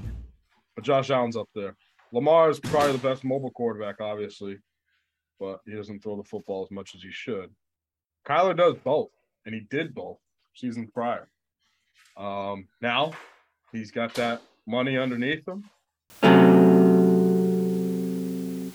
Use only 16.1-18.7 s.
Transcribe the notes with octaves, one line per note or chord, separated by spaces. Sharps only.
C3 F#3 A3 C#4